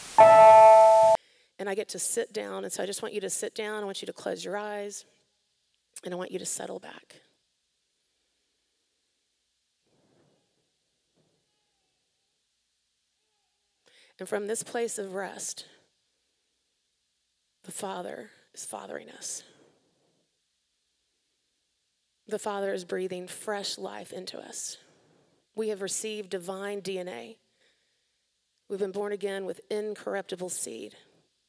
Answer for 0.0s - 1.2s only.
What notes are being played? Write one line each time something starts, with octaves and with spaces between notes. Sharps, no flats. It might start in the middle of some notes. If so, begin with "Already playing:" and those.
E5 A5